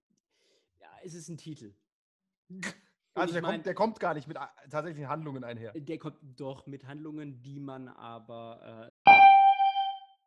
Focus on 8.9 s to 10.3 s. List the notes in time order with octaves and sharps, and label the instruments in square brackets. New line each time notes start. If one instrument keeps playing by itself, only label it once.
[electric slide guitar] G5